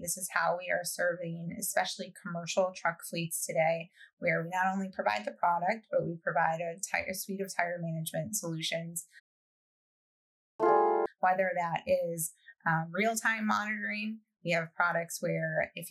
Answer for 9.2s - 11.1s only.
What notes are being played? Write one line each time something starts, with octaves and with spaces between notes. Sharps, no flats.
G3 A3 F4 G#4